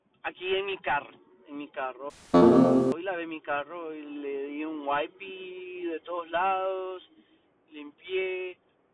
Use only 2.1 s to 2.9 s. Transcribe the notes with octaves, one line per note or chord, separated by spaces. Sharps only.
F2
A#2
C3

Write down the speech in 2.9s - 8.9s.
Hoy lavé mi carro le di un wipe de todos lados, limpié